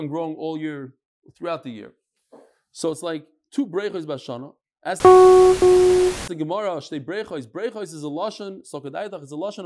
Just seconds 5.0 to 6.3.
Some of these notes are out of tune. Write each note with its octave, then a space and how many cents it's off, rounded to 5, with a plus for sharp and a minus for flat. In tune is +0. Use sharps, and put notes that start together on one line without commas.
F#4 +0
F#4 -25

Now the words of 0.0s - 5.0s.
on growing all year throughout the year. So it's like two brechos bashana. As